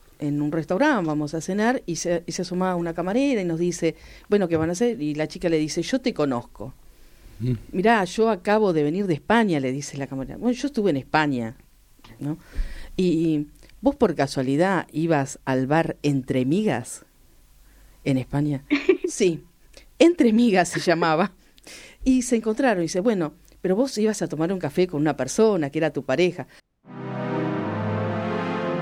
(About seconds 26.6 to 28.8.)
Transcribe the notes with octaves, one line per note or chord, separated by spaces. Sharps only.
C3 E3 G3 B3 D#4
G#2 F3 A3
F3 A3 C4 F4 G#4
D#3 F#3 B3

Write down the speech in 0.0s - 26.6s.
en un restaurante, vamos a cenar, y se, y se asoma una camarera y nos dice, bueno, ¿qué van a hacer? Y la chica le dice, yo te conozco. Mm. Mirá, yo acabo de venir de España, le dice la camarera. Bueno, yo estuve en España, ¿no? Y vos por casualidad ibas al bar Entre Migas en España. Sí, entre migas se llamaba. Y se encontraron y dice, bueno, pero vos ibas a tomar un café con una persona que era tu pareja.